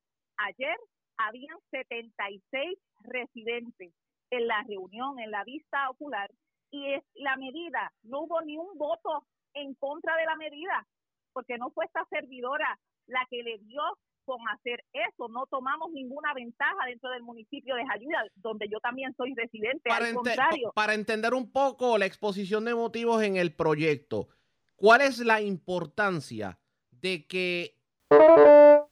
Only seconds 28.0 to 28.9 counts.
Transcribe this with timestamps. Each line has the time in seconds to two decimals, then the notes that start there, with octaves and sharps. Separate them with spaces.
28.11 D3
28.19 D#4
28.28 E4
28.36 D3
28.45 D4